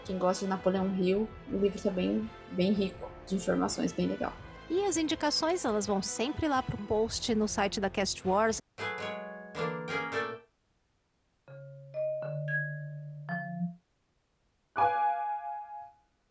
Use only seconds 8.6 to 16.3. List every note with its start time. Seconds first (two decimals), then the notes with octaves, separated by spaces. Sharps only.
8.78 F#3 A3 G#4 B4
8.98 F#3 G#3 C#5
9.55 D3 E3 A#3 D4
9.88 A#3 C#4 G#4 A#4 G5
10.12 A#2 A3 A4 D5 G5
11.48 C#3
11.94 D#5
12.22 D3
12.48 G#6
13.29 F3
14.76 F5 G#5 D6 F#6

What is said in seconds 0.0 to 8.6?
Quem gosta de Napoleão Hill, o livro tá bem, bem rico de informações, bem legal. E as indicações, elas vão sempre lá pro post no site da Cast Wars.